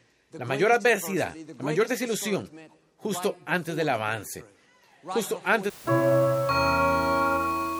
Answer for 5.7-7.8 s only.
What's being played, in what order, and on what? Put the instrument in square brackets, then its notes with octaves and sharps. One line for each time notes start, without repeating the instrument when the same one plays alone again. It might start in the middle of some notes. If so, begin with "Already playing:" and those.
[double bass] C3 [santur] E4 C#5
[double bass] E2 [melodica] C#4 A#4 [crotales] C#6